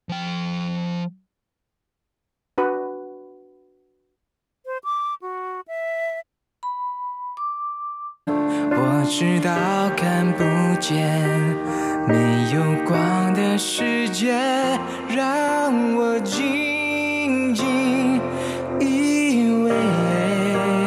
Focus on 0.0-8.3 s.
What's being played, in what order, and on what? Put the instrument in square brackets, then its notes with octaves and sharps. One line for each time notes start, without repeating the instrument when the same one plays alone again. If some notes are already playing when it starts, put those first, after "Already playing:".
[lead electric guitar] F3 G5
[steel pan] D4 F#4 B4
[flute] C5
D6
F#4
E5
[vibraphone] B5
D6